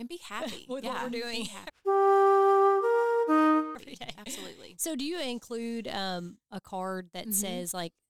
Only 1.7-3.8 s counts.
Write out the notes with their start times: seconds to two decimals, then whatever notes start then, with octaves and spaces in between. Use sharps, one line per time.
1.86 G4
2.82 A#4
3.27 D#4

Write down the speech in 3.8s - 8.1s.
every day. absolutely So do you include um, a card that Mhm. says like